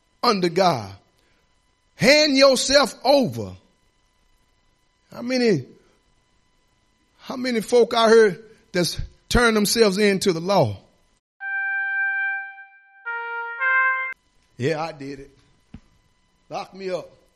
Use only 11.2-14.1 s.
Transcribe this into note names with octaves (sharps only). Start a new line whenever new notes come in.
G5
A#4
C5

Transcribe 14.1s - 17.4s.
Yeah, I did it. Lock me up.